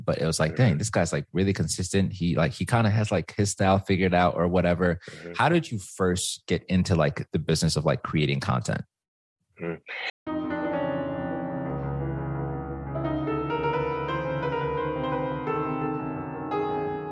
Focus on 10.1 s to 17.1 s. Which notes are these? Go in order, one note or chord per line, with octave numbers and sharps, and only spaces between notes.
F2 D#4
F2
D4
E3 D4
C#4
C#3
F2
F2
E3
C#3
C#2
C#2
E3
C#3
C#2
C#2
E3
C#3
E4
D2 D#4
D2
A4
E3
A#4
C#3
A#4
D2 B4
D2
E3 C5
C#3
D2 B4
A#4
D2 B4
D#3 C5
C3
C5
D2 B4
D2
D#3 A4
C3
D#3 A4
F#2
F#2
D#3
D#3 G#4
F#2
F#2